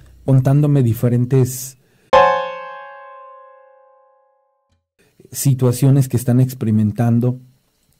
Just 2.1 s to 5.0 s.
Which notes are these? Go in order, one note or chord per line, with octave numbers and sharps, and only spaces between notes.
C5 C#5 F#5 G#5 A5 C6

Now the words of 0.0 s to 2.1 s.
contándome diferentes